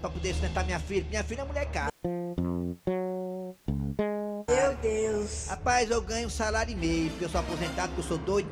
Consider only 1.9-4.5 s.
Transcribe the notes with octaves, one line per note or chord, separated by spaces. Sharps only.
F3
F2
F#3
C#2
G#3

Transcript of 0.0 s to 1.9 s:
Pra poder sustentar minha filha? Minha filha é mulher cara.